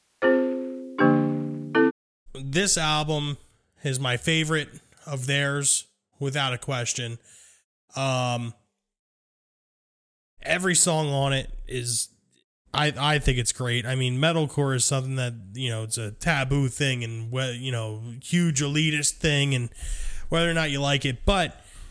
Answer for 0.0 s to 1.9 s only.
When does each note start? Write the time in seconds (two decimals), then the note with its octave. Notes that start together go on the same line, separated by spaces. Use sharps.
0.22 C4 F4 G#4 C5
0.98 D3 F3 A#3 D4 G4
1.75 C4 E4 A4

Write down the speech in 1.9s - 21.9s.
this album is my favorite of theirs, without a question. Um, every song on it is I I think it's great. I mean, metalcore is something that you know it's a taboo thing and you know, huge elitist thing, and whether or not you like it, but